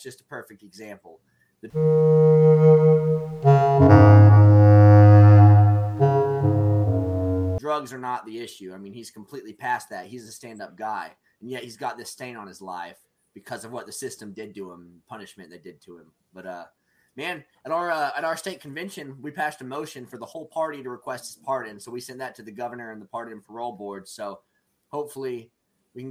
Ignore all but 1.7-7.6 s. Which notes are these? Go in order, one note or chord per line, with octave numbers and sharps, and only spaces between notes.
D#3
C#3
F#2
G#2
G#2
C#3
G#2
F#2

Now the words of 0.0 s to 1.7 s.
just a perfect example. The